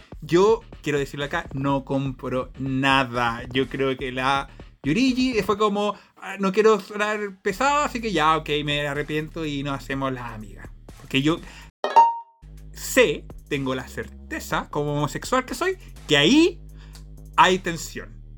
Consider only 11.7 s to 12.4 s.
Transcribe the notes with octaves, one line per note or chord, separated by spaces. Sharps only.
D#5
C#5
A#5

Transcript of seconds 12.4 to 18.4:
sé, tengo la certeza, como homosexual que soy, que ahí hay tensión.